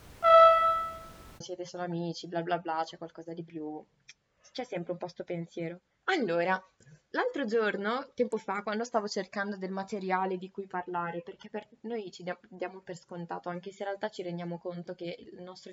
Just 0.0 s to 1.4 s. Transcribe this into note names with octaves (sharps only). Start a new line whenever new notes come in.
E5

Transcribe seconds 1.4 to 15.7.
siete solo amici, bla bla bla, c'è qualcosa di più. C'è sempre un po' sto pensiero. Allora, l'altro giorno, tempo fa, quando stavo cercando del materiale di cui parlare, perché per noi ci dia- diamo per scontato, anche se in realtà ci rendiamo conto che il nostro